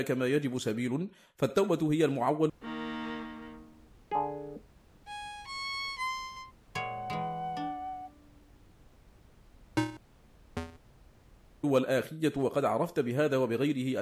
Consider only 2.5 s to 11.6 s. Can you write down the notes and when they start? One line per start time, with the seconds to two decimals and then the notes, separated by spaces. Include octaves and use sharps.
2.63 D#3 A#3
4.11 D3 G#4
5.07 G#5
5.47 C#6
5.98 C6
6.75 A#2 G#3 C#5 F#5
7.10 E3 G#3
7.57 D4
9.77 A#2 D#4
10.57 E2